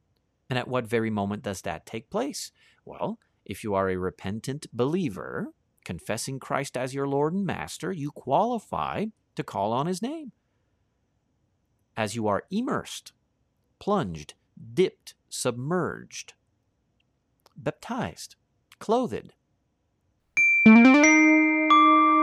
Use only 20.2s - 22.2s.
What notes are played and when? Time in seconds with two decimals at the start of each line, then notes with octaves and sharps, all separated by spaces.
20.37 D7
20.66 A3
20.76 A#3
20.85 C4
20.94 D4
21.03 D#4 C7
21.70 D6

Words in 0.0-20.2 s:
And at what very moment does that take place? Well, if you are a repentant believer, confessing Christ as your Lord and Master, you qualify to call on his name. As you are immersed, plunged, dipped, submerged, baptized, clothed